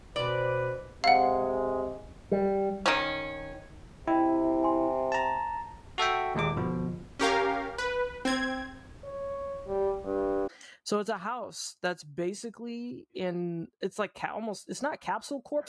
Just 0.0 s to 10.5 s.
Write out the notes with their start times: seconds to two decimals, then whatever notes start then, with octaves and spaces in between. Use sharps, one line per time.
0.16 B2 C4 C#4 B4 D5
1.04 C3 G#3 F5 F#5
2.32 G3
2.86 D#3 C#4
4.08 C3 E4 D#5 E5 G5
4.63 G#5 C6
5.12 A5 A#5
5.98 F#4 A4 E5 G5
6.35 D#2 A#2 G#3 D6
6.56 G1 B2 F3
7.19 C#4 G4 A#4 F5
7.78 B4
8.25 C4 G#6
9.04 C#5
9.67 G3
10.04 G2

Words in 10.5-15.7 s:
so it's a house that's basically in it's like ca- almost it's not capsule corp